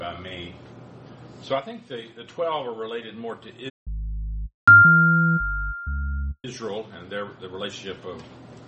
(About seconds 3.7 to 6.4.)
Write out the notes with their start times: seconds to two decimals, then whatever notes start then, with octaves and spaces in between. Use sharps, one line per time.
3.87 G#1
4.67 G#2 F6
4.85 E3
5.40 G1
5.87 C#2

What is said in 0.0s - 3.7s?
by me. So I think the, the 12 are related more to